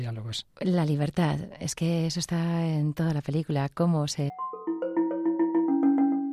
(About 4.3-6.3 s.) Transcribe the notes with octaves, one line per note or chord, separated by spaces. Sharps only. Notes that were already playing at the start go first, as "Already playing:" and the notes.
Already playing: F#5
C6
A4
E4
C5
E4
C#5
E4
E4
E4
C#4
C#4
C#4
C#4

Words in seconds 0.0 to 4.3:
diálogos? La libertad, es que eso está en toda la película, cómo se